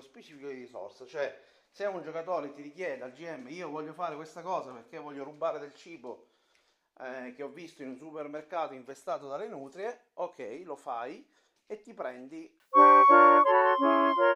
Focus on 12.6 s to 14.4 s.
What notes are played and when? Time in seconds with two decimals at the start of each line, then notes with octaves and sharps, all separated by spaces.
12.73 D4 G4 C5 C#6
13.08 D4 F4 A#4 C#5
13.44 F#4 A4 C#5 C6
13.54 B5
13.64 C6
13.79 C#4 E4 G#4
14.15 F4 A#4 C#5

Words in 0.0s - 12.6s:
specifico di risorsa. Cioè, se un giocatore ti richiede al GM io voglio fare questa cosa perché voglio rubare del cibo eh, che ho visto in un supermercato infestato dalle nutrie, ok, lo fai e ti prendi